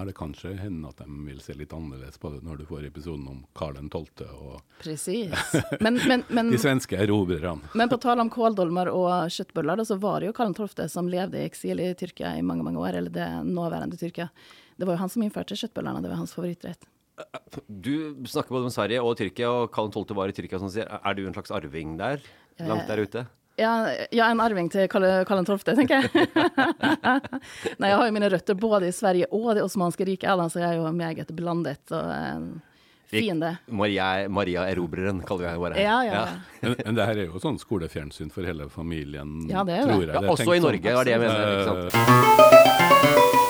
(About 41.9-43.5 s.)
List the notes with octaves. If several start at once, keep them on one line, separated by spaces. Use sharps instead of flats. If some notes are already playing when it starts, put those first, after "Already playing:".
A#2
B2
A4
D#5
E5
G5
F3
C#5
D3
B4
B4